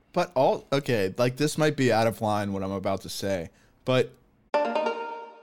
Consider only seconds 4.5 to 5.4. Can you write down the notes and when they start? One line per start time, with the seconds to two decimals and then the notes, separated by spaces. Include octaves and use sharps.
4.54 D4
4.65 A#3
4.75 D#4
4.86 A#4